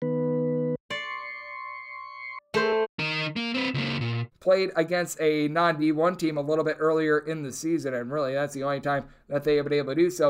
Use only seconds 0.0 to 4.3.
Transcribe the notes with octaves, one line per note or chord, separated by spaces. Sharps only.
D#3 B3 B4
D5 C6 C#6
A3 G#4 A#4 C5 E5
D#3 A#4
A#3
C4 B4
C#2 A#3
A#2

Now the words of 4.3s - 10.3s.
played against a non D1 team a little bit earlier in the season, and really that's the only time that they have been able to do so.